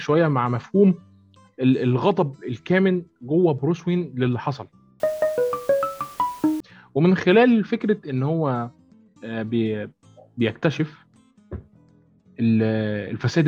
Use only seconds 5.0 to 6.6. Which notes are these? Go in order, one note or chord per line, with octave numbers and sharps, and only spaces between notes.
D#5
D#5
B4
D6
C#5
E6
D6
B5
D#4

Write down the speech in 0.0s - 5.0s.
شوية مع مفهوم الغضب الكامن جوه بروس وين للي حصل.